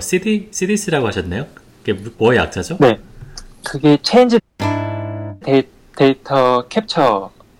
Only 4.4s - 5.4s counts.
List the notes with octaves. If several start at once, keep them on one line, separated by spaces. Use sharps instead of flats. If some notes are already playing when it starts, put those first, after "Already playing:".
G#2 D4 E4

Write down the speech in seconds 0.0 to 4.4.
CD CDC라고 하셨네요. 그게 뭐의 약자죠? 네. 그게 change